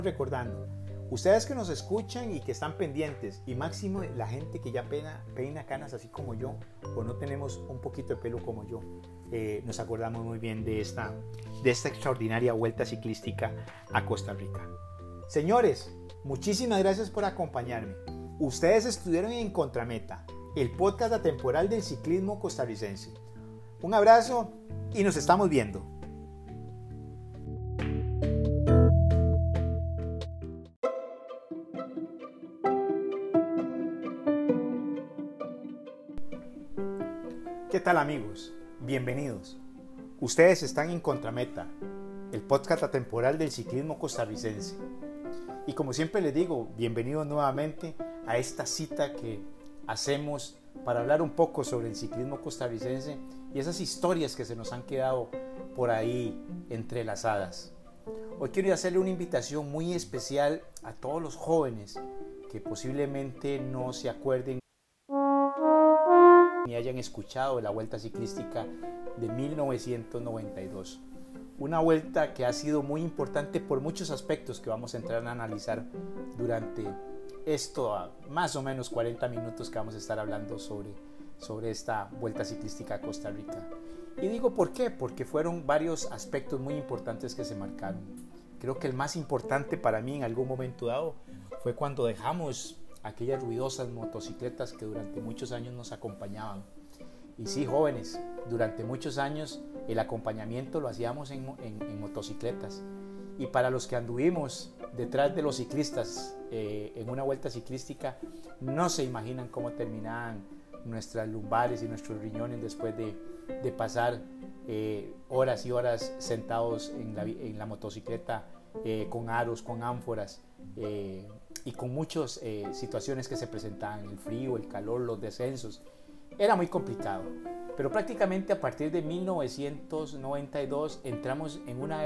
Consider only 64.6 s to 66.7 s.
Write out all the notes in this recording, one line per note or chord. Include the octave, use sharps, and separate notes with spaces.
C#4
D#4
F4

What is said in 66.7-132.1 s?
ni hayan escuchado de la Vuelta Ciclística de 1992. Una vuelta que ha sido muy importante por muchos aspectos que vamos a entrar a analizar durante esto, más o menos 40 minutos que vamos a estar hablando sobre, sobre esta Vuelta Ciclística a Costa Rica. Y digo por qué, porque fueron varios aspectos muy importantes que se marcaron. Creo que el más importante para mí en algún momento dado fue cuando dejamos aquellas ruidosas motocicletas que durante muchos años nos acompañaban y sí, jóvenes, durante muchos años el acompañamiento lo hacíamos en, motocicletas. Y para los que anduvimos detrás de los ciclistas eh, en una vuelta ciclística, no se imaginan cómo terminaban nuestras lumbares y nuestros riñones después de, pasar eh, horas y horas sentados en la, motocicleta eh, con aros, con ánforas y con muchas situaciones que se presentaban, el frío, el calor, los descensos era muy complicado. Pero prácticamente a partir de 1992 entramos en una